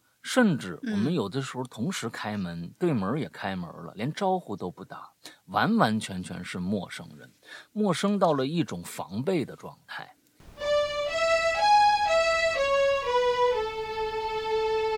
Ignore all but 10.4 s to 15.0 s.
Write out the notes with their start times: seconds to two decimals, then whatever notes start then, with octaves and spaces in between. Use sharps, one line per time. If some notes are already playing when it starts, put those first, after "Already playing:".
10.60 D5
11.09 E5
11.58 G#5
12.07 E5
12.57 C#5
13.05 B4
13.55 A4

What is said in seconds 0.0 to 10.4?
甚至我们有的时候同时开门，对门也开门了，连招呼都不打，完完全全是陌生人，陌生到了一种防备的状态。